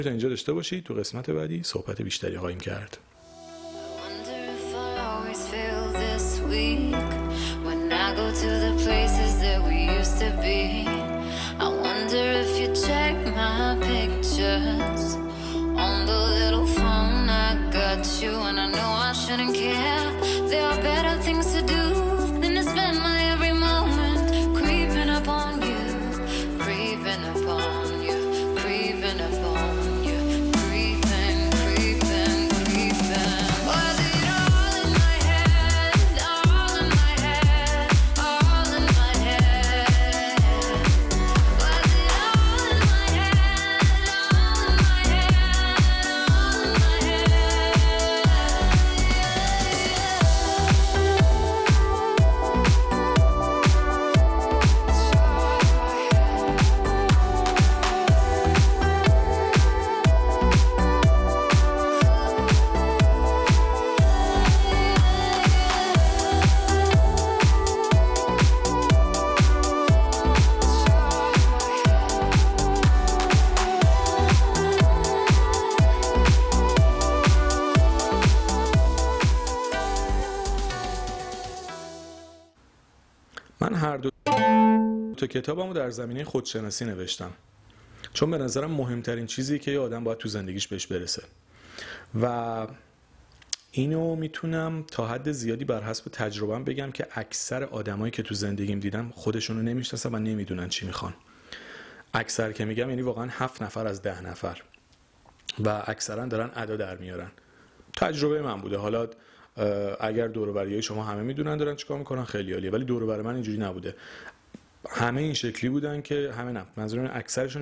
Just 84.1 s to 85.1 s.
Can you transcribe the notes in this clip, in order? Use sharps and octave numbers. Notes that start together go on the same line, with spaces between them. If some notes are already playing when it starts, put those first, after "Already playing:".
D4
C4
A3